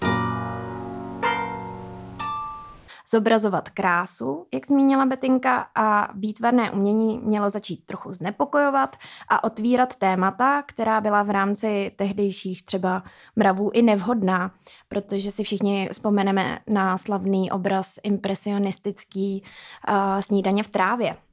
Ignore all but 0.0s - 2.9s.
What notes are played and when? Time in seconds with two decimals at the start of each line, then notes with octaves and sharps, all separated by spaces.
0.02 F#2 A#2 A#4 B4 D6
1.23 A#4 B4 A5 C6
2.19 A5 D6